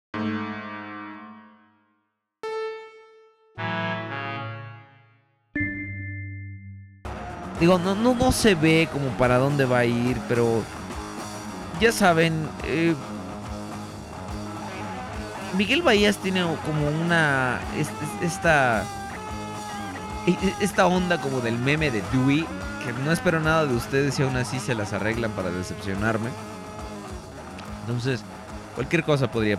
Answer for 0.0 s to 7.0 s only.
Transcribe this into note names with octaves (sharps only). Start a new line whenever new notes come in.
G#2 A3
A4
A2 E3 F#3
C#3
G2 D4 A6 C7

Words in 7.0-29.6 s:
Digo, no, no, no se ve como para dónde va a ir, pero ya saben, eh, Miguel Bahías tiene como una... es- es- Esta... e- e- Esta onda como del meme de Dewey, que no espero nada de ustedes y aún así se las arreglan para decepcionarme. Entonces, cualquier cosa podría